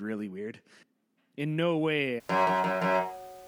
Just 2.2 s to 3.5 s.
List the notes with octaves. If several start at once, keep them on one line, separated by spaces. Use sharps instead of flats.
F#2
F#2
F#2
F#2